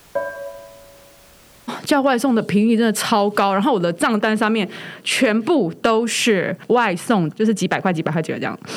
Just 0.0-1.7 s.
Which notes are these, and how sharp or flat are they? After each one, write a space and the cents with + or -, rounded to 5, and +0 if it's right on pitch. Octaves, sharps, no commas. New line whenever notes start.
C#5 +25 E5 +15 B5 +15